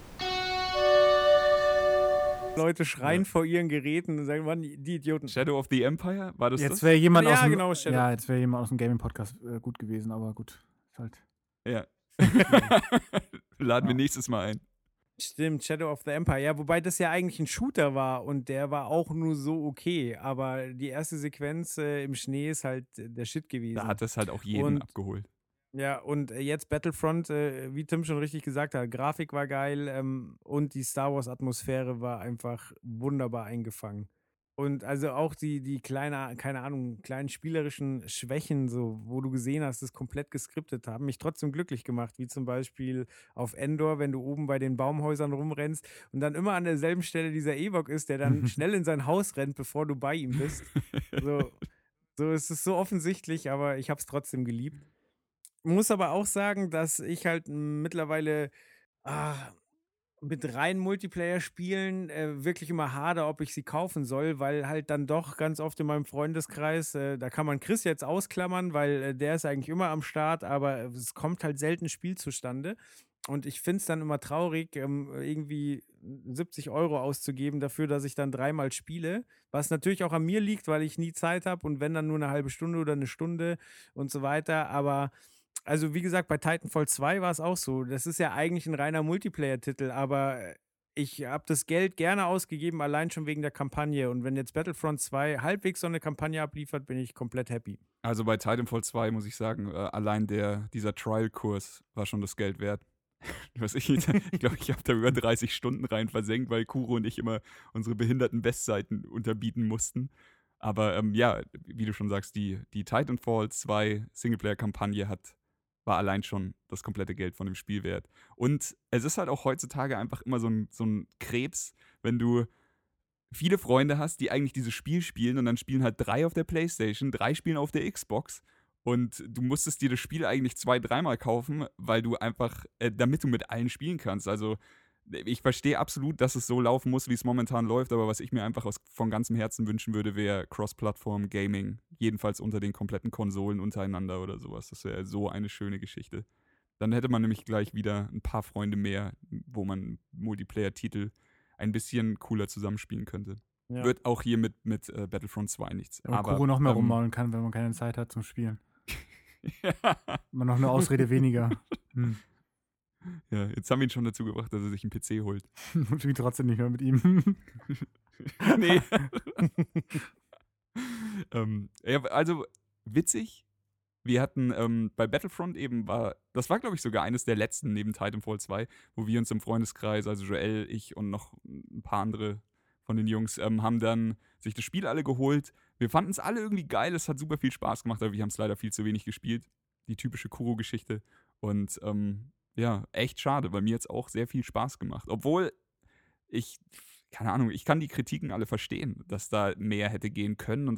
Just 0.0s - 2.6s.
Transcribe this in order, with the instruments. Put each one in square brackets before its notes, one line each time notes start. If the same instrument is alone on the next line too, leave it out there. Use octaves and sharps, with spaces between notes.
[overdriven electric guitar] F#4
[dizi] D5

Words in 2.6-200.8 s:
Leute schreien Ja. vor ihren Geräten und sagen, Mann, die Idioten. Shadow of the Empire? War das Jetzt das? wäre jemand Ja, aus dem, genau, Shadow. ja, jetzt wäre jemand aus dem Gaming-Podcast äh, gut gewesen, aber gut. Ist halt. Ja. Laden wir nächstes Mal ein. Stimmt, Shadow of the Empire. Ja, wobei das ja eigentlich ein Shooter war und der war auch nur so okay. Aber die erste Sequenz äh, im Schnee ist halt der Shit gewesen. Da hat das halt auch jeden Und- abgeholt. Ja, und äh, jetzt Battlefront, äh, wie Tim schon richtig gesagt hat, Grafik war geil ähm, und die Star Wars-Atmosphäre war einfach wunderbar eingefangen. Und also auch die, die kleine, keine Ahnung, kleinen spielerischen Schwächen, so, wo du gesehen hast, das komplett geskriptet haben, mich trotzdem glücklich gemacht, wie zum Beispiel auf Endor, wenn du oben bei den Baumhäusern rumrennst und dann immer an derselben Stelle dieser Ewok ist, der dann schnell in sein Haus rennt, bevor du bei ihm bist. So, so es ist so offensichtlich, aber ich habe es trotzdem geliebt. Muss aber auch sagen, dass ich halt mittlerweile ah, mit reinen Multiplayer-Spielen äh, wirklich immer hader, ob ich sie kaufen soll, weil halt dann doch ganz oft in meinem Freundeskreis, äh, da kann man Chris jetzt ausklammern, weil äh, der ist eigentlich immer am Start, aber es kommt halt selten Spiel zustande. Und ich finde es dann immer traurig, ähm, irgendwie 70 Euro auszugeben dafür, dass ich dann dreimal spiele. Was natürlich auch an mir liegt, weil ich nie Zeit habe und wenn dann nur eine halbe Stunde oder eine Stunde und so weiter. Aber also wie gesagt, bei Titanfall 2 war es auch so. Das ist ja eigentlich ein reiner Multiplayer-Titel, aber ich habe das Geld gerne ausgegeben, allein schon wegen der Kampagne. Und wenn jetzt Battlefront 2 halbwegs so eine Kampagne abliefert, bin ich komplett happy. Also bei Titanfall 2 muss ich sagen, äh, allein der, dieser Trial-Kurs war schon das Geld wert. Ich glaube, ich habe da über 30 Stunden rein versenkt, weil Kuro und ich immer unsere behinderten Bestseiten unterbieten mussten. Aber ähm, ja, wie du schon sagst, die, die Titanfall 2 Singleplayer-Kampagne hat, war allein schon das komplette Geld von dem Spiel wert. Und es ist halt auch heutzutage einfach immer so ein, so ein Krebs, wenn du viele Freunde hast, die eigentlich dieses Spiel spielen und dann spielen halt drei auf der Playstation, drei spielen auf der Xbox und du musstest dir das Spiel eigentlich zwei, dreimal kaufen, weil du einfach, äh, damit du mit allen spielen kannst. Also ich verstehe absolut, dass es so laufen muss, wie es momentan läuft, aber was ich mir einfach aus, von ganzem Herzen wünschen würde, wäre Cross-Plattform-Gaming, jedenfalls unter den kompletten Konsolen untereinander oder sowas. Das wäre so eine schöne Geschichte. Dann hätte man nämlich gleich wieder ein paar Freunde mehr, wo man Multiplayer-Titel ein bisschen cooler zusammenspielen könnte. Ja. Wird auch hier mit, mit äh, Battlefront 2 nichts. Wenn man Kuro noch mehr ähm, rummaulen kann, wenn man keine Zeit hat zum Spielen. Man noch eine Ausrede weniger. Hm. Ja, jetzt haben wir ihn schon dazu gebracht, dass er sich einen PC holt. Und spielt trotzdem nicht mehr mit ihm. nee. ähm, ja, also witzig. Wir hatten ähm, bei Battlefront eben war, das war glaube ich sogar eines der letzten neben Titanfall 2, wo wir uns im Freundeskreis, also Joel, ich und noch ein paar andere von den Jungs, ähm, haben dann sich das Spiel alle geholt. Wir fanden es alle irgendwie geil, es hat super viel Spaß gemacht, aber wir haben es leider viel zu wenig gespielt. Die typische Kuro-Geschichte. Und ähm, ja, echt schade, weil mir jetzt auch sehr viel Spaß gemacht. Obwohl ich, keine Ahnung, ich kann die Kritiken alle verstehen, dass da mehr hätte gehen können und